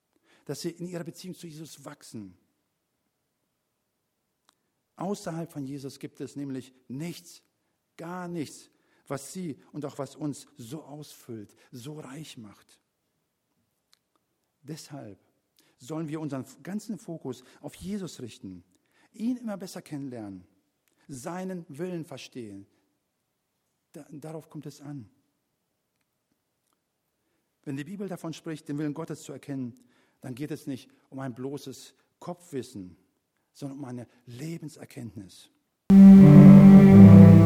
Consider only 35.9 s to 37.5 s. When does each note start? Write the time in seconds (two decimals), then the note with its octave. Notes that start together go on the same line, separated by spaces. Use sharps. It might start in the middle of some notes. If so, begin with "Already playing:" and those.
Already playing: G3
36.17 G2 D3 F#3
36.52 G3
36.88 G#2 E3